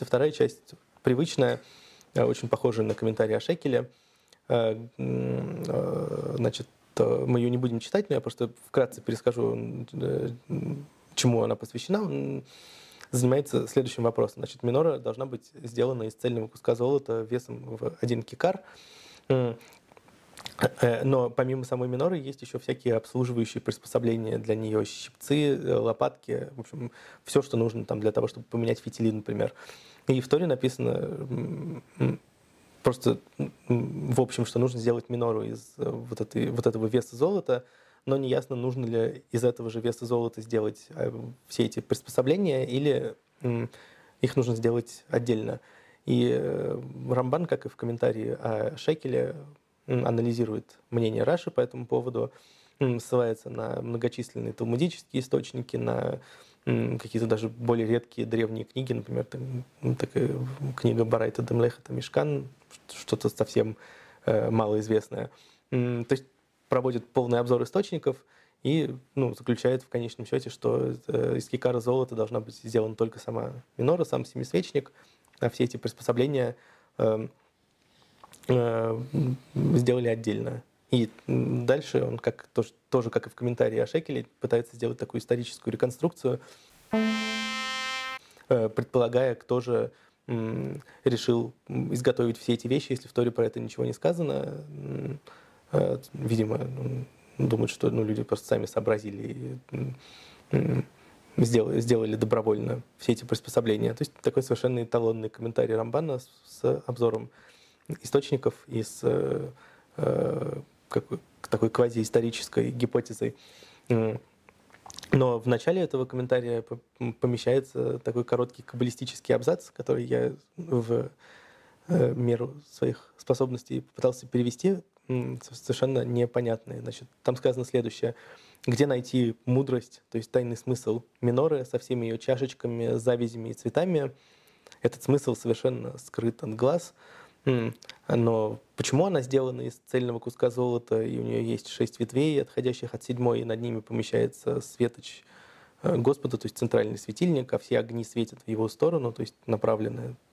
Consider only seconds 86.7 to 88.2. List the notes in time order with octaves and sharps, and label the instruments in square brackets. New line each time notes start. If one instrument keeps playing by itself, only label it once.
[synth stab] A3 [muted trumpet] C4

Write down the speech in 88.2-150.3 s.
э, предполагая, кто же э, решил изготовить все эти вещи, если в Торе про это ничего не сказано. Э, видимо, думают, что ну, люди просто сами сообразили и сделали, сделали добровольно все эти приспособления. То есть такой совершенно эталонный комментарий Рамбана с, с обзором источников и с э, какой, такой квазиисторической гипотезой. Но в начале этого комментария помещается такой короткий каббалистический абзац, который я в э, меру своих способностей попытался перевести совершенно непонятные. Значит, там сказано следующее. Где найти мудрость, то есть тайный смысл миноры со всеми ее чашечками, завязями и цветами? Этот смысл совершенно скрыт от глаз. Но почему она сделана из цельного куска золота, и у нее есть шесть ветвей, отходящих от седьмой, и над ними помещается светоч э, Господа, то есть центральный светильник, а все огни светят в его сторону, то есть направлены